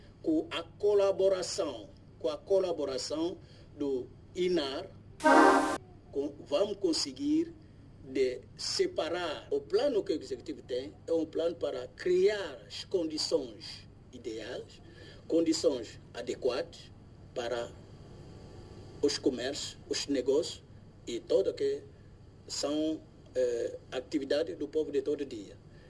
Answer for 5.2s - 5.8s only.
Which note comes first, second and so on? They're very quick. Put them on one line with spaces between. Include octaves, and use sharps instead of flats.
D#4 C#4 A#3 G4 F4